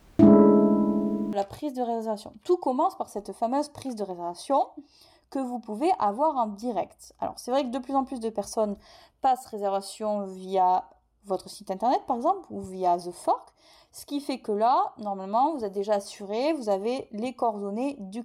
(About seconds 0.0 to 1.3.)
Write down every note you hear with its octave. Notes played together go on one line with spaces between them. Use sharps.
G#3 A3 C#4 D4 E4